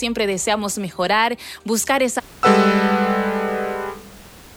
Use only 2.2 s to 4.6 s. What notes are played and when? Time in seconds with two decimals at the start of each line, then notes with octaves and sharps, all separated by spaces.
2.43 G3 G#3 A4 B4 F#5 E6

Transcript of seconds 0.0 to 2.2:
siempre deseamos mejorar, buscar esa